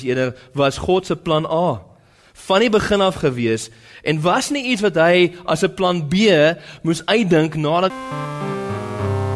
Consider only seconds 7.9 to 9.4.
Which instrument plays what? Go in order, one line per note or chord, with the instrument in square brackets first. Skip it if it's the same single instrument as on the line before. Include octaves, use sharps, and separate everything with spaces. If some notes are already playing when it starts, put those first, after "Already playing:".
Already playing: [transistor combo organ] C4
D3
[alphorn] C3 [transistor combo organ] G3
[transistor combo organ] G#2 [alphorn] B2
[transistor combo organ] G2 [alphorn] C3